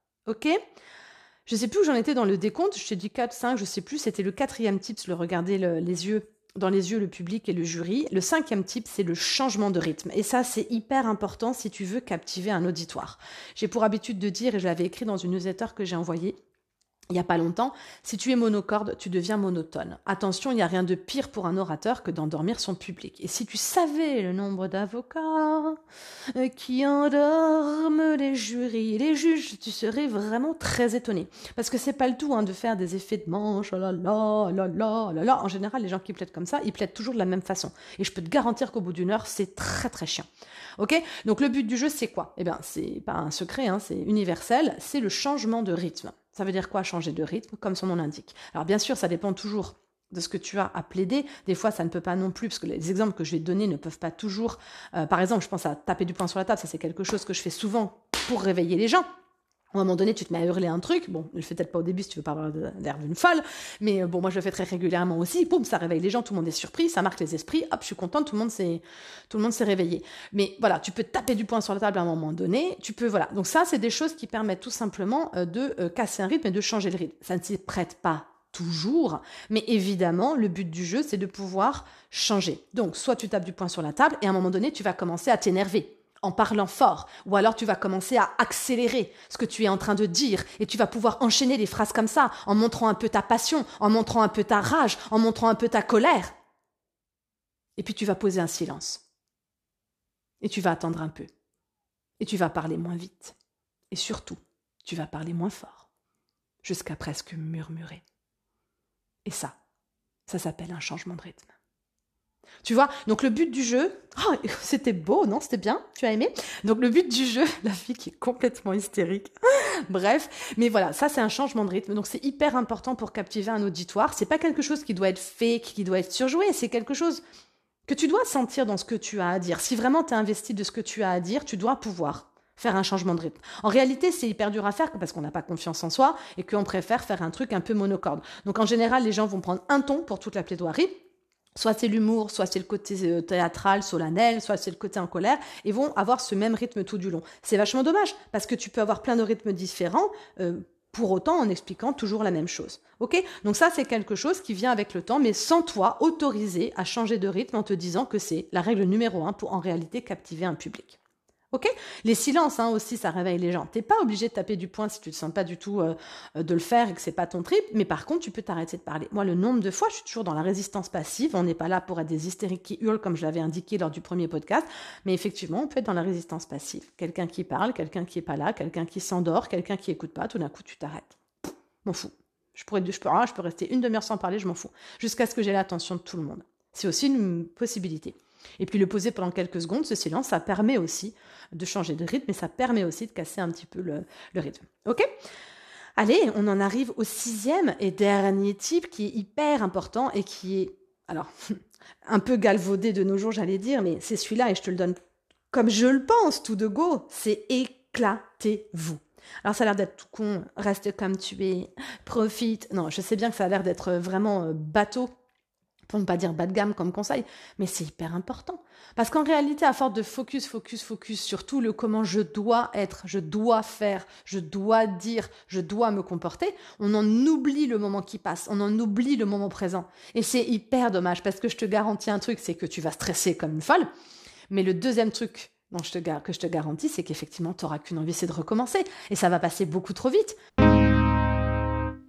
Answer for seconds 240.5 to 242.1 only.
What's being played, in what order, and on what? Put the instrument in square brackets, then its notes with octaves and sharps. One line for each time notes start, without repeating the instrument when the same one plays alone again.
[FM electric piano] D2 A2 G#3 [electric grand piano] C4 D#4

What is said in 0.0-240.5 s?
Ok? Je sais plus où j'en étais dans le décompte, je t'ai dit 4, 5, je sais plus, c'était le quatrième tips, le regarder les yeux dans les yeux le public et le jury. Le cinquième type, c'est le changement de rythme. Et ça, c'est hyper important si tu veux captiver un auditoire. J'ai pour habitude de dire, et je l'avais écrit dans une newsletter que j'ai envoyée, il n'y a pas longtemps, si tu es monocorde, tu deviens monotone. Attention, il n'y a rien de pire pour un orateur que d'endormir son public. Et si tu savais le nombre d'avocats qui endorment les jurys, les juges, tu serais vraiment très étonné. Parce que c'est pas le tout hein, de faire des effets de manche, oh là là, oh là là, oh là là. En général, les gens qui plaident comme ça, ils plaident toujours de la même façon. Et je peux te garantir qu'au bout d'une heure, c'est très très chiant. Ok? Donc le but du jeu, c'est quoi? Eh bien, c'est pas un secret, hein, c'est universel, c'est le changement de rythme. Ça veut dire quoi changer de rythme, comme son nom l'indique? Alors bien sûr, ça dépend toujours de ce que tu as à plaider. Des fois, ça ne peut pas non plus, parce que les exemples que je vais donner ne peuvent pas toujours. Euh, par exemple, je pense à taper du poing sur la table, ça c'est quelque chose que je fais souvent pour réveiller les gens à un moment donné, tu te mets à hurler un truc. Bon, je le fais peut-être pas au début si tu veux pas avoir l'air d'une folle, mais euh, bon, moi je le fais très régulièrement aussi. Boum, ça réveille les gens, tout le monde est surpris, ça marque les esprits. Hop, je suis contente, tout le monde s'est, tout le monde s'est réveillé. Mais voilà, tu peux taper du poing sur la table à un moment donné. Tu peux, voilà. Donc ça, c'est des choses qui permettent tout simplement euh, de euh, casser un rythme et de changer le rythme. Ça ne s'y prête pas toujours, mais évidemment, le but du jeu, c'est de pouvoir changer. Donc, soit tu tapes du poing sur la table et à un moment donné, tu vas commencer à t'énerver en parlant fort, ou alors tu vas commencer à accélérer ce que tu es en train de dire, et tu vas pouvoir enchaîner des phrases comme ça, en montrant un peu ta passion, en montrant un peu ta rage, en montrant un peu ta colère. Et puis tu vas poser un silence. Et tu vas attendre un peu. Et tu vas parler moins vite. Et surtout, tu vas parler moins fort. Jusqu'à presque murmurer. Et ça, ça s'appelle un changement de rythme. Tu vois Donc le but du jeu, oh, c'était beau, non C'était bien Tu as aimé Donc le but du jeu, la fille qui est complètement hystérique. Bref, mais voilà, ça c'est un changement de rythme. Donc c'est hyper important pour captiver un auditoire. C'est pas quelque chose qui doit être fake, qui doit être surjoué. C'est quelque chose que tu dois sentir dans ce que tu as à dire. Si vraiment tu es investi de ce que tu as à dire, tu dois pouvoir faire un changement de rythme. En réalité, c'est hyper dur à faire parce qu'on n'a pas confiance en soi et qu'on préfère faire un truc un peu monocorde. Donc en général, les gens vont prendre un ton pour toute la plaidoirie. Soit c'est l'humour, soit c'est le côté euh, théâtral, solennel, soit c'est le côté en colère, et vont avoir ce même rythme tout du long. C'est vachement dommage, parce que tu peux avoir plein de rythmes différents, euh, pour autant en expliquant toujours la même chose. Ok? Donc ça, c'est quelque chose qui vient avec le temps, mais sans toi autoriser à changer de rythme en te disant que c'est la règle numéro un pour en réalité captiver un public. Ok Les silences hein, aussi, ça réveille les gens. T'es pas obligé de taper du poing si tu te sens pas du tout euh, de le faire et que c'est pas ton trip, mais par contre, tu peux t'arrêter de parler. Moi, le nombre de fois, je suis toujours dans la résistance passive. On n'est pas là pour être des hystériques qui hurlent, comme je l'avais indiqué lors du premier podcast, mais effectivement, on peut être dans la résistance passive. Quelqu'un qui parle, quelqu'un qui est pas là, quelqu'un qui s'endort, quelqu'un qui écoute pas, tout d'un coup, tu t'arrêtes. M'en fous. Je pourrais, peux, ah, je peux rester une demi-heure sans parler, je m'en fous. Jusqu'à ce que j'ai l'attention de tout le monde. C'est aussi une possibilité. Et puis le poser pendant quelques secondes, ce silence, ça permet aussi de changer de rythme et ça permet aussi de casser un petit peu le, rythme. Ok? Allez, on en arrive au sixième et dernier type qui est hyper important et qui est, alors, un peu galvaudé de nos jours, j'allais dire, mais c'est celui-là et je te le donne comme je le pense, tout de go, c'est éclatez-vous. Alors ça a l'air d'être tout con, reste comme tu es, profite. Non, je sais bien que ça a l'air d'être vraiment euh, bateau pour ne pas dire bas de gamme comme conseil, mais c'est hyper important. Parce qu'en réalité, à force de focus, focus, focus sur tout le comment je dois être, je dois faire, je dois dire, je dois me comporter, on en oublie le moment qui passe, on en oublie le moment présent. Et c'est hyper dommage parce que je te garantis un truc, c'est que tu vas stresser comme une folle. Mais le deuxième truc que je te garantis, c'est qu'effectivement, tu n'auras qu'une envie, c'est de recommencer. Et ça va passer beaucoup trop vite.